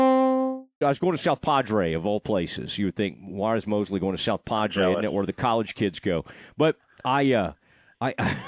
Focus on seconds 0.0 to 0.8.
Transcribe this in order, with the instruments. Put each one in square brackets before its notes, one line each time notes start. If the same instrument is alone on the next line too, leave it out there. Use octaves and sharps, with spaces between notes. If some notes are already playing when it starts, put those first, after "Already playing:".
Already playing: [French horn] C4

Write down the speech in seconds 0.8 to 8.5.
I was going to South Padre of all places. You would think, why is Mosley going to South Padre? Isn't it where the college kids go? But I I